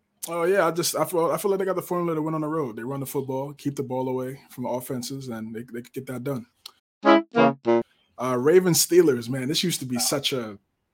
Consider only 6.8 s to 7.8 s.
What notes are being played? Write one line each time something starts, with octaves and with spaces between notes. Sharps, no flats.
G#3 C#4 E4
C#3 E3 A#3
A#2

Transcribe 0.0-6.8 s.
Oh yeah, I just I feel I feel like they got the formula to win on the road. They run the football, keep the ball away from offenses, and they they could get that done.